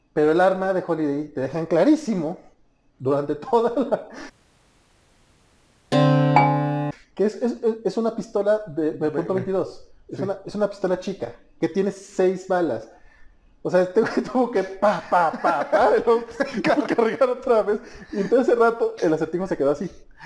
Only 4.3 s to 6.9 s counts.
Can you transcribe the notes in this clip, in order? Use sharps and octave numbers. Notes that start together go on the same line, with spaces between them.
D3 C4
G#5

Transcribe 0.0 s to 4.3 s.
Pero el arma de Holiday te dejan clarísimo durante toda la...